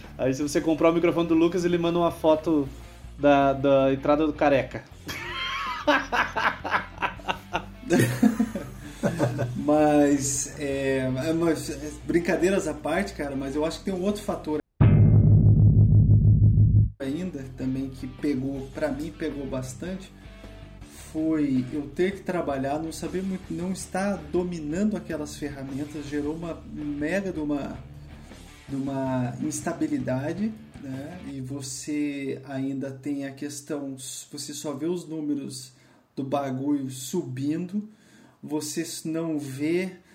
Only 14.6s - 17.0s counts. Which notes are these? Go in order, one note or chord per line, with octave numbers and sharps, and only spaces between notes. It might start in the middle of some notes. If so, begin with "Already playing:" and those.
D1 G#1 G2 A#2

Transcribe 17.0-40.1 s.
ainda também que pegou, para mim pegou bastante, foi eu ter que trabalhar, não saber muito, não estar dominando aquelas ferramentas, gerou uma mega de uma, de uma instabilidade, né? E você ainda tem a questão, você só vê os números do bagulho subindo, você não vê,